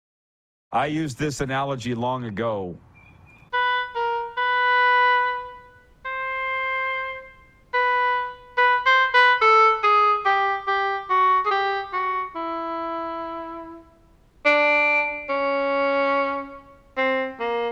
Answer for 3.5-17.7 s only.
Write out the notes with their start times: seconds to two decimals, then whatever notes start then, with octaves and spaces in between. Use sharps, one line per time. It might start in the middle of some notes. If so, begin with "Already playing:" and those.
3.53 B4
3.95 A#4
4.38 B4
6.05 C5
7.74 B4
8.58 B4
8.86 C5
9.14 B4
9.42 A4
9.84 G#4
10.25 G4
10.67 G4
11.10 F#4
11.45 G#4
11.51 G4
11.93 F#4
12.35 E4
14.45 D4
15.30 C#4
16.97 C4
17.40 A#3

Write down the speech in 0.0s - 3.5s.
I used this analogy long ago.